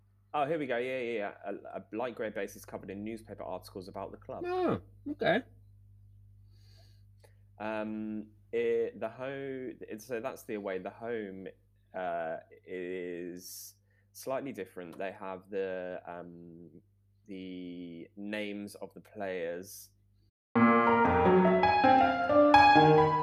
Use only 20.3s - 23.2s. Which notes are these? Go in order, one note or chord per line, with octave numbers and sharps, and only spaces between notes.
A#2
A#4
F2
F#3
E5
G#5
C4
F5
D4
G#5
D#3
B5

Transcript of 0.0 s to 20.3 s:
Oh, here we go. Yeah, yeah, yeah. A, a light grey base is covered in newspaper articles about the club. Oh, okay. Um, it, the home. So that's the away. The home uh, is slightly different. They have the um, the names of the players,